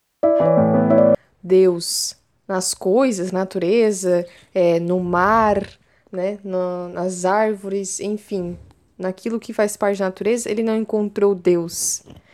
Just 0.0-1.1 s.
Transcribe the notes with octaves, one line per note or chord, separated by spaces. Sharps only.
E4 D5
E3
C#5
A2
B3
E4 C#5
D5